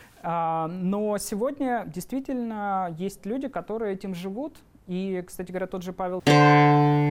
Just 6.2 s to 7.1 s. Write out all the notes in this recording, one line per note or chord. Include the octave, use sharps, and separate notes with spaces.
D3 C5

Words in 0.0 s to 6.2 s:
А, но сегодня действительно есть люди, которые этим живут, и, кстати говоря, тот же Павел